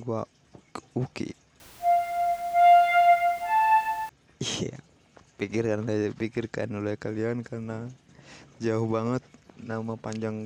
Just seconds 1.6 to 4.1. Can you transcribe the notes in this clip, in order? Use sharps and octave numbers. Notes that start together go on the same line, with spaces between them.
F5
F5
A5